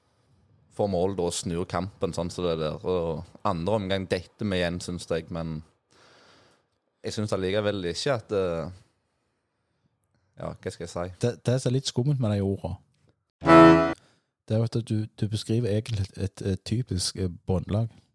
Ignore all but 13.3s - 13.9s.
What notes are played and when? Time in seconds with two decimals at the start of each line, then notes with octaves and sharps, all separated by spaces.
13.43 E2 C#3 E3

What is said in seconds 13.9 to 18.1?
det er jo at du, du beskriver egentlig et, et, et typisk eh, båndlag